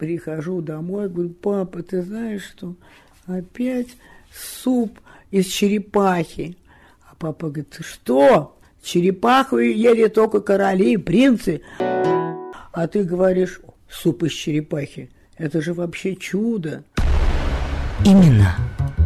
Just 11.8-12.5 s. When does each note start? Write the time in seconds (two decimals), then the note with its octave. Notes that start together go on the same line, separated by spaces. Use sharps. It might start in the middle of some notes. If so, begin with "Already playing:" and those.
Already playing: B2 F#3 A3 D4 F#4
12.04 E3 E4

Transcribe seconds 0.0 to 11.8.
Прихожу домой, говорю, папа, ты знаешь что, опять суп из черепахи. Папа говорит, что? Черепаху ели только короли и принцы,